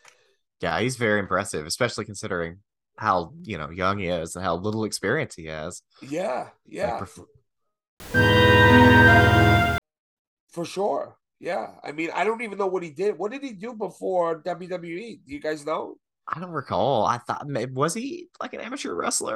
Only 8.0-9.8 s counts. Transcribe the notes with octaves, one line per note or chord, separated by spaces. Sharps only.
E2 G#2 B2 B4 A#5 G6
B3
F5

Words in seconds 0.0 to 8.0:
yeah, he's very impressive, especially considering how you know young he is and how little experience he has. yeah, yeah, Like, pref-